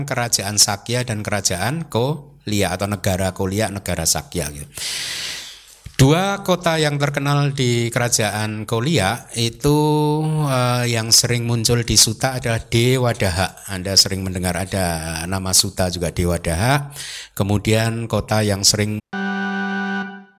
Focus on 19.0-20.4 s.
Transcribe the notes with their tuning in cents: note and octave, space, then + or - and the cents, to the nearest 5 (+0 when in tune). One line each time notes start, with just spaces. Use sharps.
G3 +0 F#5 +0